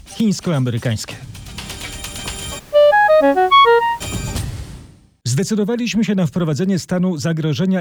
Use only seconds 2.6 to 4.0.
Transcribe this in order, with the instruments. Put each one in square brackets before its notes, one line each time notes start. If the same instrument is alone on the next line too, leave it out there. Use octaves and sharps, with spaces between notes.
[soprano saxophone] D5
G#5
D#5
C#4
F#4
C#6
A#4
A#5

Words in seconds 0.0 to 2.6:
chińsko-amerykańskie.